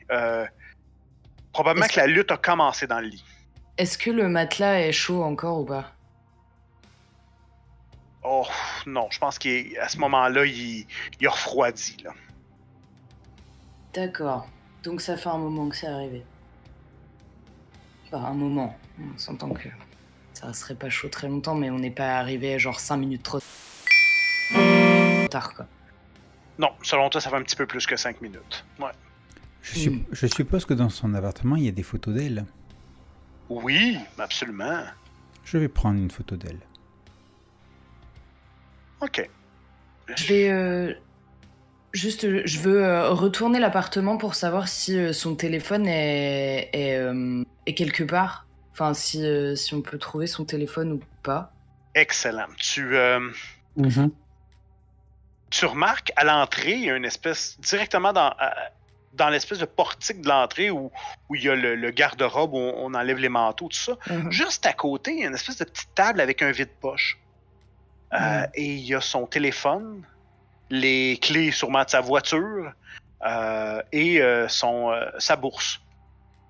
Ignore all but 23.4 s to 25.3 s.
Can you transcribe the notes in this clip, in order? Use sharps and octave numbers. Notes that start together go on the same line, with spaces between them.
B6 D7
F3 G3 A#3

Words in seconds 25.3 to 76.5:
tard, quoi. Non, selon toi, ça fait un petit peu plus que 5 minutes. Ouais. Je, sup- Hmm. je suppose que dans son appartement, il y a des photos d'elle. Oui, absolument. Je vais prendre une photo d'elle. OK. Je vais euh, juste, je veux euh, retourner l'appartement pour savoir si euh, son téléphone est, est, euh, est quelque part. Enfin, si, euh, si on peut trouver son téléphone ou pas. Excellent. Tu, euh, Mhm. tu remarques à l'entrée, il y a une espèce, directement dans, euh, dans l'espèce de portique de l'entrée où, où il y a le, le garde-robe où on, enlève les manteaux, tout ça. Mhm. Juste à côté, il y a une espèce de petite table avec un vide-poche. Euh. Et il y a son téléphone, les clés sûrement de sa voiture euh, et euh, son, euh, sa bourse.